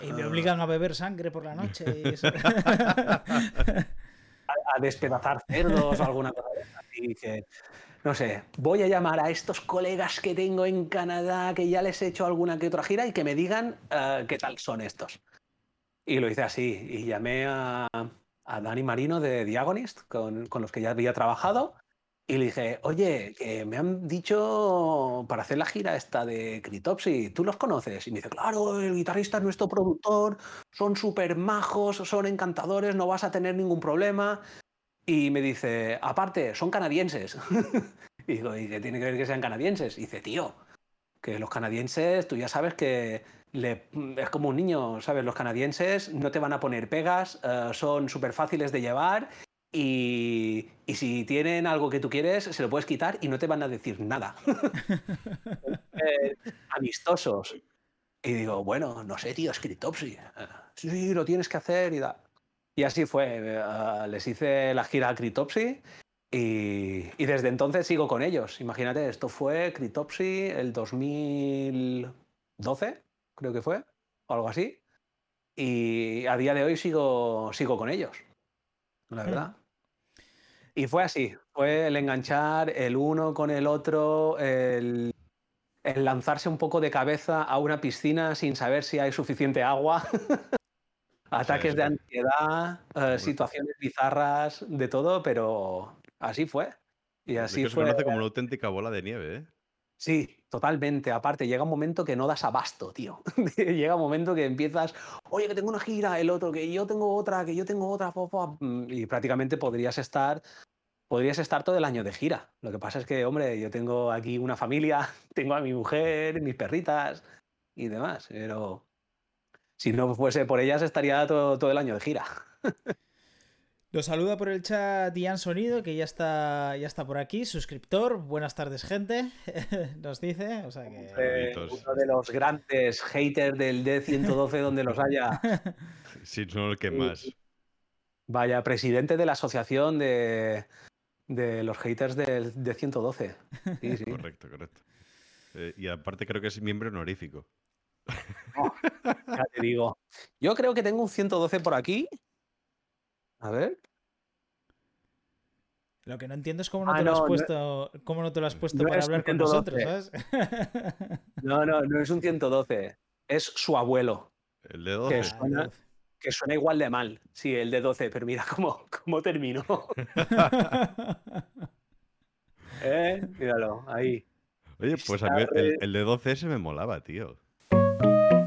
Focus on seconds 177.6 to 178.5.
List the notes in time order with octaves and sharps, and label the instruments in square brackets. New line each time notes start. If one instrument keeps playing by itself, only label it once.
[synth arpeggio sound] G#2 F#3 A#3 [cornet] C#5
[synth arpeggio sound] B2 G#3 D#4 [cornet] D#5
[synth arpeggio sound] F3 B3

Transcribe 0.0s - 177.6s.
Y me obligan a beber sangre por la noche. a, despedazar cerdos o alguna cosa así. no sé, voy a llamar a estos colegas que tengo en Canadá que ya les he hecho alguna que otra gira y que me digan eh, qué tal son estos. Y lo hice así, y llamé a, a Dani Marino de Diagonist, con, con, los que ya había trabajado, y le dije, oye, que me han dicho para hacer la gira esta de Cryptopsy, ¿tú los conoces? Y me dice, claro, el guitarrista es nuestro productor, son súper majos, son encantadores, no vas a tener ningún problema. Y me dice, aparte, son canadienses. y digo, ¿y qué tiene que ver que sean canadienses? Y dice, tío, que los canadienses, tú ya sabes que es como un niño, ¿sabes? Los canadienses no te van a poner pegas, eh, son súper fáciles de llevar y, si tienen algo que tú quieres, se lo puedes quitar y no te van a decir nada. Eh, amistosos. Y digo, bueno, no sé, tío, Scriptopsy. Sí, sí, lo tienes que hacer y da. Y así fue. Les hice la gira a Cryptopsy y, y, desde entonces sigo con ellos. Imagínate, esto fue Cryptopsy el 2012, creo que fue, o algo así. Y a día de hoy sigo, sigo con ellos, la verdad. Y fue así, fue el enganchar el uno con el otro, el, el lanzarse un poco de cabeza a una piscina sin saber si hay suficiente agua. Ataques de ansiedad, eh, situaciones bizarras, de todo, pero así fue. Y así se fue. conoce como una auténtica bola de nieve, ¿eh? Sí, totalmente. Aparte, llega un momento que no das abasto, tío. llega un momento que empiezas, oye, que tengo una gira, el otro, que yo tengo otra, que yo tengo otra, y prácticamente podrías estar, podrías estar todo el año de gira. Lo que pasa es que, hombre, yo tengo aquí una familia, tengo a mi mujer, mis perritas y demás, pero si no fuese por ellas estaría todo, todo el año de gira. Lo saluda por el chat Ian Sonido, que ya está, ya está por aquí, suscriptor. Buenas tardes, gente. Nos dice. O sea que... uno de los grandes haters del D112 donde los haya. Sí, no el que más. Vaya, presidente de la asociación de, de los haters del D112. Sí, sí. Correcto, correcto. Eh, y aparte creo que es miembro honorífico. ya te digo. Yo creo que tengo un 112 por aquí. A ver. Lo que no entiendo es cómo no ah, te lo has puesto, cómo no te lo has puesto para hablar con nosotros, ¿sabes? no, no, no es un 112. Es su abuelo. El de 12. Que suena, igual de mal. Sí, el de 12, pero mira cómo, cómo terminó. ¿Eh? Míralo, ahí. Oye, pues a mí el, el de 12 se me molaba, tío.